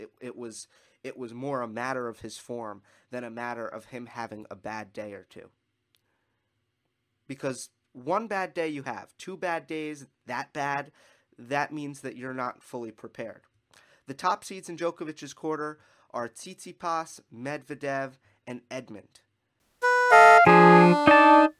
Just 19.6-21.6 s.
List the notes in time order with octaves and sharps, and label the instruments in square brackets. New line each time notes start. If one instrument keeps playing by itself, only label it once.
[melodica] B4
[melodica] A4 D#5 [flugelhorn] F5
[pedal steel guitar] F3 [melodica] D4 [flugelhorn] G#4
[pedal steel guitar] D#4 A5 [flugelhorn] D5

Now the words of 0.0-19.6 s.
It it was it was more a matter of his form than a matter of him having a bad day or two. Because one bad day you have, two bad days that bad, that means that you're not fully prepared. The top seeds in Djokovic's quarter are Tsitsipas, Medvedev, and Edmund.